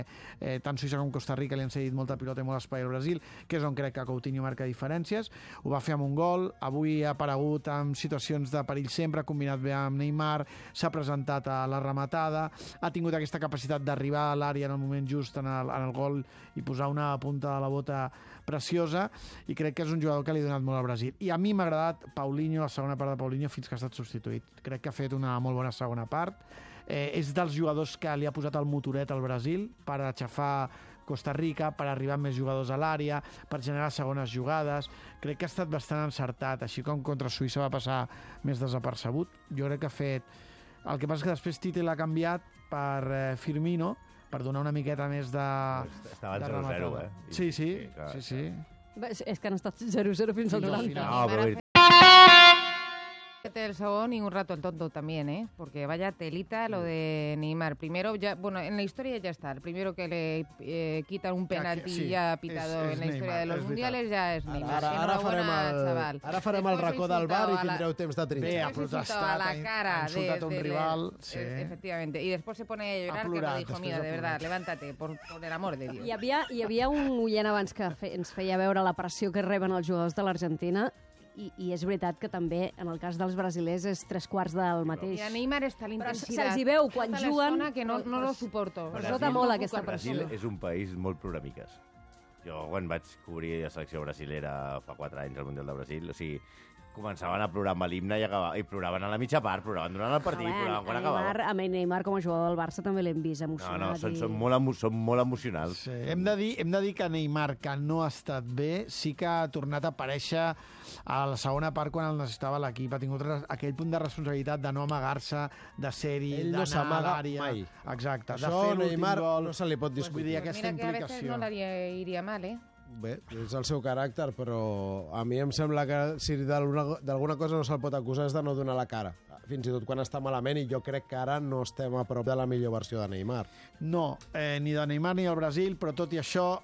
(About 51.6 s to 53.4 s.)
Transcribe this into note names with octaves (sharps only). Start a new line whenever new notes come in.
F4
F4
F#4
F4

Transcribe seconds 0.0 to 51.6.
eh, tant Suïssa com Costa Rica li han cedit molta pilota i molt espai al Brasil, que és on crec que Coutinho marca diferències. Ho va fer amb un gol, avui ha aparegut en situacions de perill sempre, combinat bé amb Neymar, s'ha presentat a la rematada, ha tingut aquesta capacitat d'arribar a l'àrea en el moment just en el, en el gol i posar una punta de la bota preciosa, i crec que és un jugador que li ha donat molt al Brasil. I a mi m'ha agradat Paulinho, la segona part de Paulinho, fins que ha estat substituït. Crec que ha fet una molt bona segona part. Eh, és dels jugadors que li ha posat el motoret al Brasil per aixafar Costa Rica, per arribar més jugadors a l'àrea, per generar segones jugades. Crec que ha estat bastant encertat, així com contra Suïssa va passar més desapercebut. Jo crec que ha fet... El que passa és que després Tite l'ha canviat per eh, Firmino, per donar una miqueta més de... Estaven de 0-0, rematada. eh? Sí, sí, clar, sí, sí. Bé, És, és que han estat 0-0 fins al Fins al 90. final. Neymar ahorita-